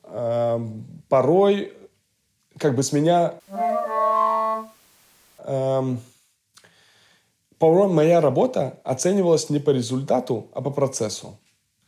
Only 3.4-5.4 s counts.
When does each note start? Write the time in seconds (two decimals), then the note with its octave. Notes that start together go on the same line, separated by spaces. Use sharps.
3.50 G3
3.56 A3 F5
3.69 A#3 D#5
3.83 A3 D5
3.97 D#5
4.12 C6
4.26 A#5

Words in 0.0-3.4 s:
эм, порой как бы с меня...